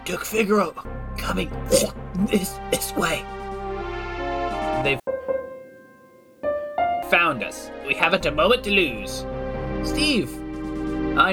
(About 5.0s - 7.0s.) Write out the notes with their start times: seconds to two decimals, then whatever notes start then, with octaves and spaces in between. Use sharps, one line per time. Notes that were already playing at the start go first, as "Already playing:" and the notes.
5.07 C5
5.28 C5
6.43 D5
6.78 F5